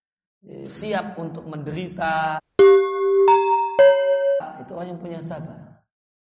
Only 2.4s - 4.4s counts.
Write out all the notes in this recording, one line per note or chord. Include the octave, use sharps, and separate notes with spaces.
G4
A#5
C#5